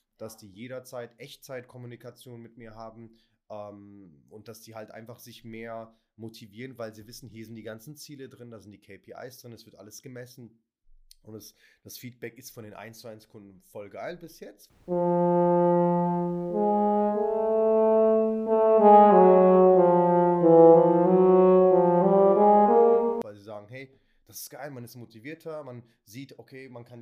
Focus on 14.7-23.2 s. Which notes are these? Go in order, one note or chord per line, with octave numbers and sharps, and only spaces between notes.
F3
G#3
A3
A3
G#3
F#3
F3
E3
F3
F#3
F3
G3
G#3
A#3